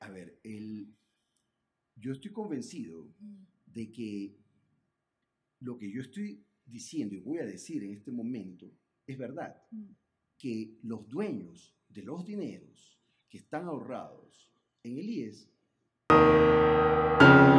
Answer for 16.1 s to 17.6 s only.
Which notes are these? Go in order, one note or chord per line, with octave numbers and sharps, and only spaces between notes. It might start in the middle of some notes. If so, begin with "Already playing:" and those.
Already playing: F1 D#2 D#3 D#6
F1 F2 C#3 F6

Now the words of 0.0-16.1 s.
A ver, el, yo estoy convencido mm. de que lo que yo estoy diciendo y voy a decir en este momento es verdad, mm. que los dueños de los dineros que están ahorrados en el IES